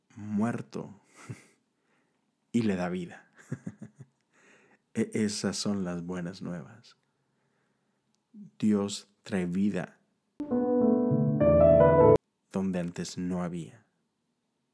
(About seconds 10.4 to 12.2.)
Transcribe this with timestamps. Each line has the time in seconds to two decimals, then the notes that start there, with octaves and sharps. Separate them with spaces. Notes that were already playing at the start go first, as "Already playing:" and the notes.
Already playing: D4
10.51 B3
10.81 A3
11.11 D3
11.40 E2 D5
11.60 E5
11.71 D3
11.80 B4
12.00 A2 A4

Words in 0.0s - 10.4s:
muerto y le da vida. E, esas son las buenas nuevas. Dios trae vida